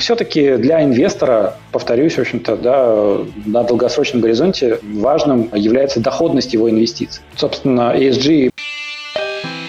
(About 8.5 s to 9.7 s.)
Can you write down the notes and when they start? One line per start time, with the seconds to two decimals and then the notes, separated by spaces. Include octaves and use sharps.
8.59 D4
9.16 F2 G4 D#5 G#5
9.44 E3 C4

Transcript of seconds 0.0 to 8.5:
все-таки для инвестора, повторюсь, в общем-то, да, на долгосрочном горизонте важным является доходность его инвестиций. Собственно, ESG